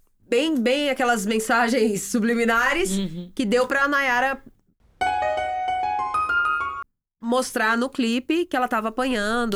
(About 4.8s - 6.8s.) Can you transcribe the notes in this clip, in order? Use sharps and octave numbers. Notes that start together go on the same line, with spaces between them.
F#5
G#5
D#5
F#5
F#5
G#5
C6
D#6
F6
D#6
C#6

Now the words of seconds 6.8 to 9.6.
mostrar no clipe que ela tava apanhando.